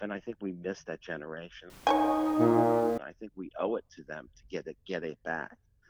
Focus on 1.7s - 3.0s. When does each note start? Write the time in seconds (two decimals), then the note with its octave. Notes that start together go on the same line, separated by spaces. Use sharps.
1.87 D#4 C#5 E5 G#5
2.39 A#2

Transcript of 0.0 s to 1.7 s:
And i think we missed that generation.